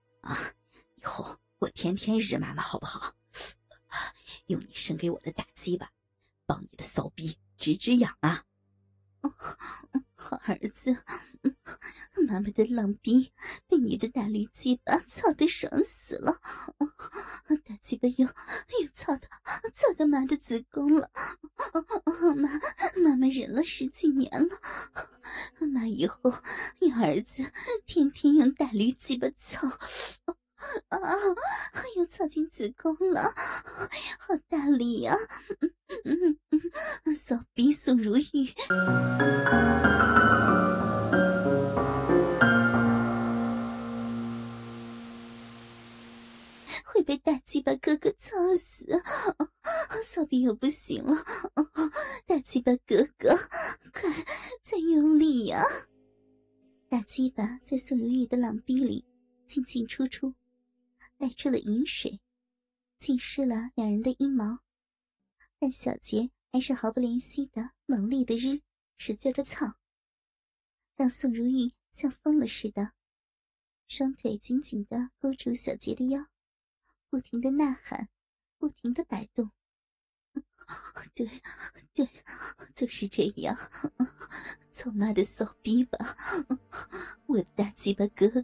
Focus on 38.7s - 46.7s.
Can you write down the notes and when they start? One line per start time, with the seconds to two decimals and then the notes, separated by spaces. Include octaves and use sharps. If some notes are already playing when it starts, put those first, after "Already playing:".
Already playing: F#3 F6 G6
38.87 B2
39.19 C#3 G#6
39.46 F#6 G#6
39.52 D#2
39.84 G#2 F6 G6
40.00 E6 F#6
40.16 A1 E6 F#6
40.32 D#6 F6
40.48 F#3 D6 E6
40.80 A1
41.12 F#3 F6 G6
41.45 C#3
41.77 C2
42.09 F3
42.41 A#2 F6 G6
42.74 A#1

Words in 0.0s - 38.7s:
啊，以后我天天日妈妈好不好？生给我的大鸡巴，帮你的骚逼直直痒啊！儿子，妈妈的浪逼被你的大驴鸡巴操的爽死了，大鸡巴又又操到操到妈的子宫了，妈妈妈忍了十几年了，妈以后要儿子天天用大驴鸡巴操。啊！又操进子宫了，好大力呀！嗯嗯嗯，骚逼宋如玉